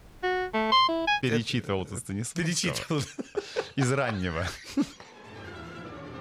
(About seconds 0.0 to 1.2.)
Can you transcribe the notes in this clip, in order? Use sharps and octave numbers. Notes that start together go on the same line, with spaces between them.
F#4
A3
C6
E4
G#5